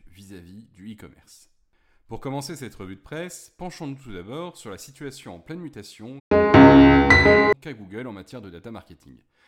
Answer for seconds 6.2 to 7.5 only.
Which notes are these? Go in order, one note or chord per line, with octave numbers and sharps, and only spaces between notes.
G#3
C#2
B6
G#3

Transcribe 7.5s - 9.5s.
qu'a Google en matière de data marketing.